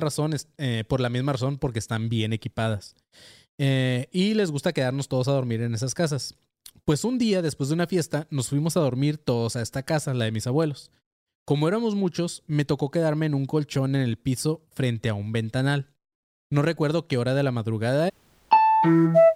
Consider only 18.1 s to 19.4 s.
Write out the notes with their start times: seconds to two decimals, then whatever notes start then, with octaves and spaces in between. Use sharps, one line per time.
18.53 A5
18.84 E3 E4
19.14 E5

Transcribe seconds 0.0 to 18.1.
razón es, eh, por la misma razón, porque están bien equipadas. Eh, y les gusta quedarnos todos a dormir en esas casas. Pues un día, después de una fiesta, nos fuimos a dormir todos a esta casa, la de mis abuelos. Como éramos muchos, me tocó quedarme en un colchón en el piso frente a un ventanal. No recuerdo qué hora de la madrugada